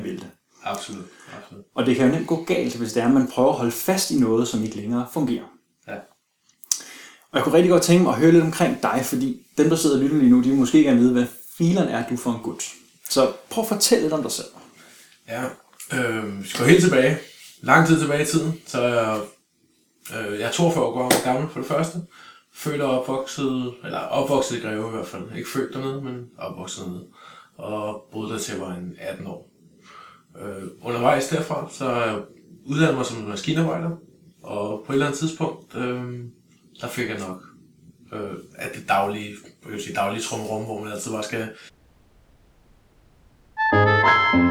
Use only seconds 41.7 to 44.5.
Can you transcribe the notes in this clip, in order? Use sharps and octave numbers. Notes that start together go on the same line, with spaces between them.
A5
G#2 G#4
A4
A#5 C6 E6 G#6
F2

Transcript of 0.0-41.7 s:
vil det. Absolut. Absolut. Og det kan jo nemt gå galt, hvis det er, at man prøver at holde fast i noget, som ikke længere fungerer. Og jeg kunne rigtig godt tænke mig at høre lidt omkring dig, fordi dem, der sidder og lytter lige nu, de vil måske gerne vide, hvad fileren er du for en gut. Så prøv at fortælle lidt om dig selv. Ja. Øh, vi skal gå helt tilbage. Lang tid tilbage i tiden. Så jeg, øh, jeg er 42 år gammel for det første. Født og opvokset, eller opvokset i Greve i hvert fald. Ikke født dernede, men opvokset dernede. Og boede der til jeg var en 18 år. Øh, undervejs derfra, så er jeg mig som maskinarbejder. Og på et eller andet tidspunkt, øh, der fik jeg nok øh, af det daglige, jeg vil sige, daglige trumrum, hvor man altid bare skal